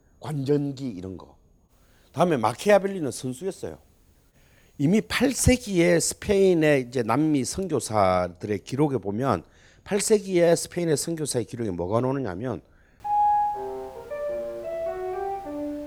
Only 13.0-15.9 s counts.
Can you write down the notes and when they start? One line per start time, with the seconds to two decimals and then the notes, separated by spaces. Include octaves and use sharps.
13.04 G#5
13.55 C3
13.94 A#4
14.10 D5
14.28 A#2
14.63 E5
14.86 F#4
15.14 G4
15.44 D4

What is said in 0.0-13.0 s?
관전기 이런 거. 다음에 마키아벨리는 선수였어요. 이미 8세기에 스페인의 이제 남미 선교사들의 기록에 보면 8세기에 스페인의 선교사의 기록에 뭐가 나오느냐면